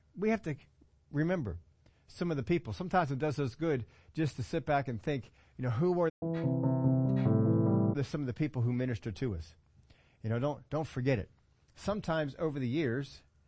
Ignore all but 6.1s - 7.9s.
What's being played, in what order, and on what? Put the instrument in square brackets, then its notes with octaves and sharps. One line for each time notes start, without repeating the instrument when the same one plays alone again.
[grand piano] E3
C3
C3
C3
G3
A2
E3
G3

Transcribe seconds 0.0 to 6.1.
we have to remember some of the people. Sometimes it does us good just to sit back and think, you know, who were